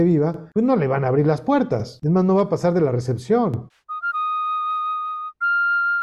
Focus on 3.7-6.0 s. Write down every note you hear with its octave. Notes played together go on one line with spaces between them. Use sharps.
D#6
F6
D#6
F6